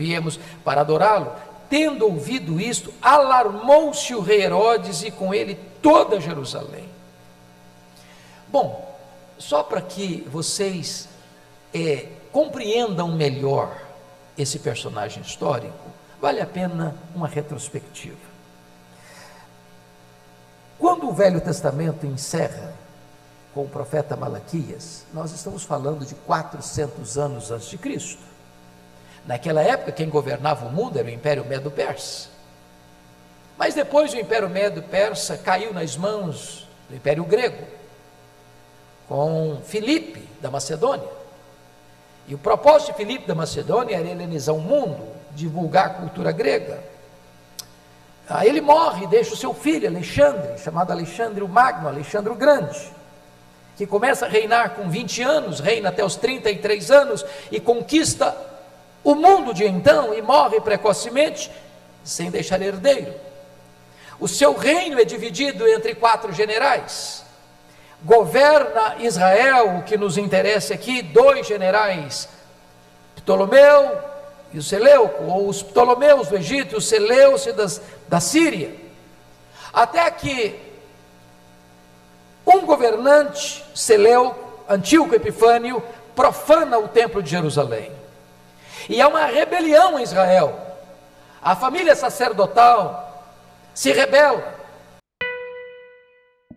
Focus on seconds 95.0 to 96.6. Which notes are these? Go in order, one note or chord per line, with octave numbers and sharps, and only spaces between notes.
B4